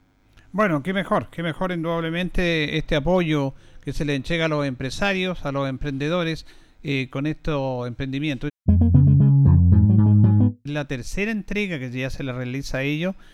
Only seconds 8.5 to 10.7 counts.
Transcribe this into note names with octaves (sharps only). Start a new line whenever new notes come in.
F2 G#3
A#3
C#3 B3
G#3
C#3 G#3
F2 F3
G#2 F3
F#3
G#2
G#3
G#2 F#3
B3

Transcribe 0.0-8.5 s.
Bueno, qué mejor, qué mejor indudablemente este apoyo que se le entrega a los empresarios, a los emprendedores eh, con estos emprendimientos.